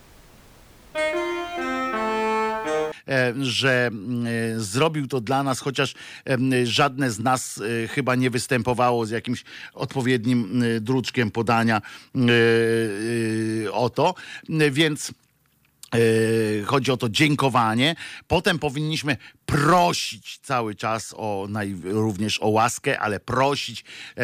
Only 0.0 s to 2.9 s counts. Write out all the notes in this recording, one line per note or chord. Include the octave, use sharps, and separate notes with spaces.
D#4
F4
C4
A3
D#3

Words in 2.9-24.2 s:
e, że zrobił to dla nas, chociaż żadne z nas e, chyba nie występowało z jakimś odpowiednim e, druczkiem podania e, o to. Więc Chodzi o to dziękowanie. Potem powinniśmy prosić cały czas o naj, również o łaskę, ale prosić